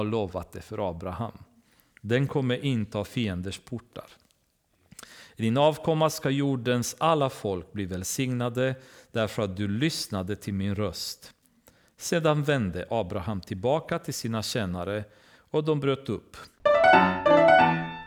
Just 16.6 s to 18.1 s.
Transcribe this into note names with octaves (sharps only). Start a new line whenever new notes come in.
D5
E5
F#5
F#2 A5
E3 D4 D5
E5
F#5
E2 A5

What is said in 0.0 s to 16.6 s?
lovat det för Abraham. Den kommer inte av fienders portar. I din avkomma ska jordens alla folk bli välsignade därför att du lyssnade till min röst. Sedan vände Abraham tillbaka till sina tjänare och de bröt upp